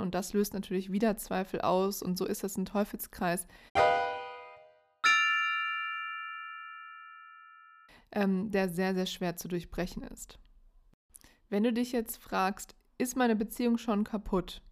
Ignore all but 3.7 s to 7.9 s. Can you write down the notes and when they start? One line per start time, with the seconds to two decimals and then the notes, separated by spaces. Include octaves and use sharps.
3.75 B4 D#5 F5 G5
5.04 E6 F6 A6 D7 F7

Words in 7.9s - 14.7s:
ähm, der sehr, sehr schwer zu durchbrechen ist. Wenn du dich jetzt fragst, ist meine Beziehung schon kaputt?